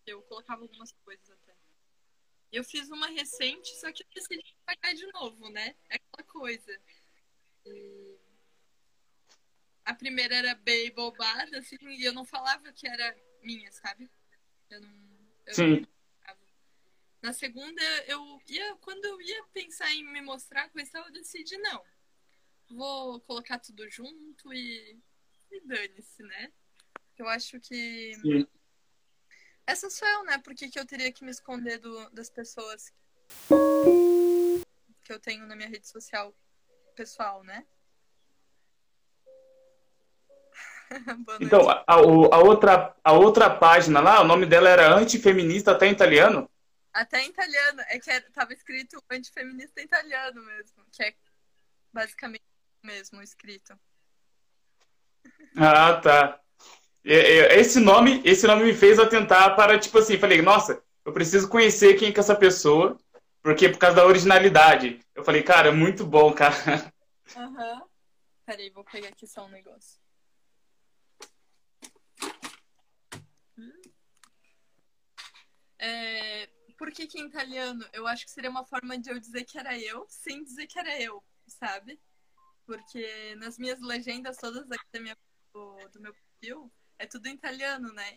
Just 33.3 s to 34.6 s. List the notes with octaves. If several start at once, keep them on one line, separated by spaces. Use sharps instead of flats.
D#4 C#5
F4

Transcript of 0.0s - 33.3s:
Eu colocava algumas coisas até. Eu fiz uma recente, só que eu decidi pagar de novo, né? É aquela coisa. E A primeira era bem bobada, assim, e eu não falava que era minha, sabe? Eu não. eu Sim. não. Na segunda, eu ia. Quando eu ia pensar em me mostrar coisa, eu decidi não vou colocar tudo junto e, e dane-se, né? Eu acho que. Sim. Essa sou eu, né? Por que, que eu teria que me esconder do, das pessoas